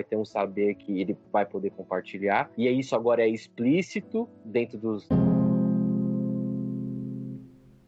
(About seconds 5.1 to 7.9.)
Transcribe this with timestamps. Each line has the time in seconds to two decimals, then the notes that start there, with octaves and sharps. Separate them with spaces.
5.11 C3 F3 G#3 C4